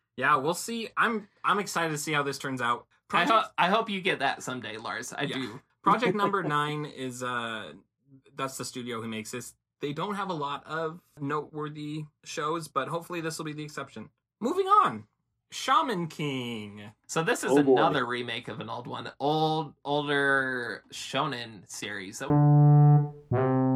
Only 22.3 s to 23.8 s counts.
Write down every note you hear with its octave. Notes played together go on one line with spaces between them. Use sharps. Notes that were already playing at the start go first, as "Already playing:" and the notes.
Already playing: D3
B2
C3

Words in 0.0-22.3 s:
Yeah, we'll see. I'm I'm excited to see how this turns out. I, Project, ho- I hope you get that someday Lars I Yeah. do Project Number Nine is uh that's the studio who makes this. They don't have a lot of noteworthy shows, but hopefully this will be the exception. Moving on, Shaman King. So this is Oh, another remake of an old one, old older shonen series that